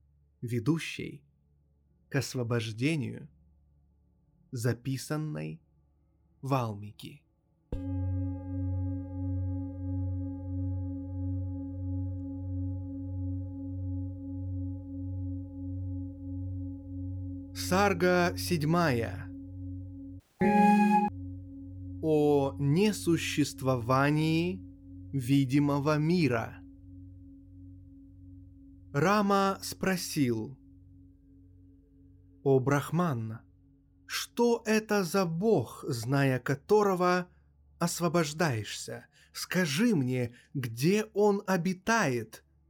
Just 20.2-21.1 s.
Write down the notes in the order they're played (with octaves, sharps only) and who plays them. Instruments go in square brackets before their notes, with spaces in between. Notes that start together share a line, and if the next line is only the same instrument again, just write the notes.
[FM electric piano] F#3 G#3 [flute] G#5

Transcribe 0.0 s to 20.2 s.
ведущей к освобождению, записанной Валмики. Сарга седьмая.